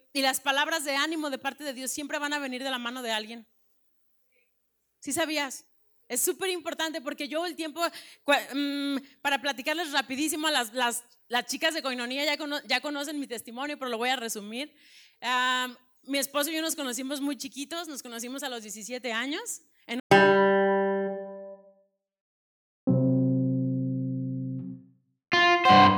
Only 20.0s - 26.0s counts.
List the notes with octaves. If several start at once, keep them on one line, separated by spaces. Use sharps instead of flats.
G3
C3 F#3 C4
F4
G2 C5 F#5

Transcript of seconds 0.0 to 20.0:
y, las palabras de ánimo de parte de Dios siempre van a venir de la mano de alguien? ¿Sí sabías? Es súper importante porque yo el tiempo, mm, para platicarles rapidísimo, las, las, las chicas de Coinonía ya, ya conocen mi testimonio, pero lo voy a resumir. mi esposo y yo nos conocimos muy chiquitos, nos conocimos a los 17 años en